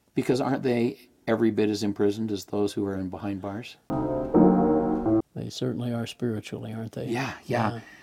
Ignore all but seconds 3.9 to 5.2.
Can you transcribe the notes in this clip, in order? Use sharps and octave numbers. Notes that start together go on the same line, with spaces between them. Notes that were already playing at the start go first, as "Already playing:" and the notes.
Already playing: D2 C3 G3 C4 D#4
D#2 D3 F#3 A#3 D#4
A2